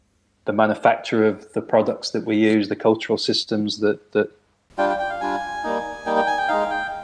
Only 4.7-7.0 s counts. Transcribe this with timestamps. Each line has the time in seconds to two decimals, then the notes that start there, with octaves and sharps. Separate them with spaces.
4.78 G3 D4 F4 G5
4.89 G5
4.99 G5
5.10 F5
5.21 G3 D4 F4 G#5
5.64 G3 A#3 D#4
6.06 G3 A#3 D#4 G5
6.16 G5
6.27 G#5
6.38 G5
6.48 G#3 D#4 F5
6.70 G5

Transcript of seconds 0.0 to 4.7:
the manufacture of the products that we use, the cultural systems that that